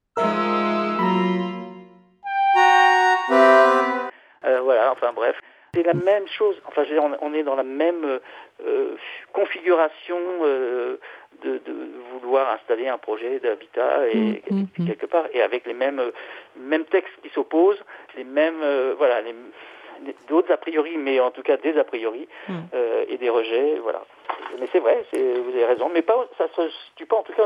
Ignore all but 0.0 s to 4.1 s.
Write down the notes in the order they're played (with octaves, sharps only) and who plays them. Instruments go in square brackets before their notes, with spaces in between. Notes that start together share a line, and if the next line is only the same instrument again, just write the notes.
[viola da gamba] F3 G#3 D#4 [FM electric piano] A#4 E5 [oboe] E6
[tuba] F#3 [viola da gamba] A#3 F4 [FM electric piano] A#5 B5
[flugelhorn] G5
[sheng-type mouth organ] F#4 A#5
[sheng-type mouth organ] C4 G4 B4 [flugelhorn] E5
[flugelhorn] B3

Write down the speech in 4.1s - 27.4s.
Euh, voilà, enfin bref. C'est la même chose, enfin je veux dire, on, on est dans la même euh, euh, configuration euh, de, de vouloir installer un projet d'habitat et Mm, mm, mm. quelque part, et avec les mêmes, mêmes textes qui s'opposent, les mêmes, euh, voilà, les, les- d'autres a priori, mais en tout cas des a priori, et des rejets, voilà. Mais c'est vrai, vous avez raison, mais pas, ça se situe pas en tout cas